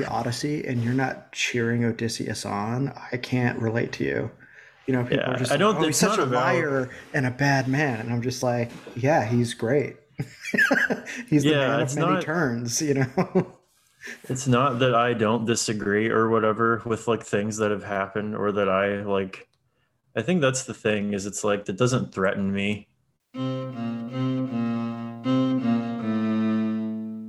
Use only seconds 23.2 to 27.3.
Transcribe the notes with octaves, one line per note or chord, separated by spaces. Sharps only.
C3 C4
A#2 A#3
C3 C4
A#2 A#3
C3 C4
A#2 A#3
A2 A3